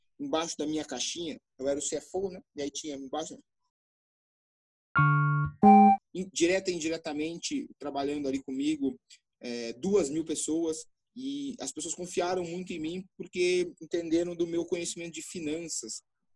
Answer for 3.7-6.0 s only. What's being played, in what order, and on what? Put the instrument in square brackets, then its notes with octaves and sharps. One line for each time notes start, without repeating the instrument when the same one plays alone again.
[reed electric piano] D3 C#6 F6
[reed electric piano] G#3 [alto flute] G5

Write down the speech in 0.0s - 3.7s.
embaixo da minha caixinha, eu era o CFO, né? E aí tinha embaixo,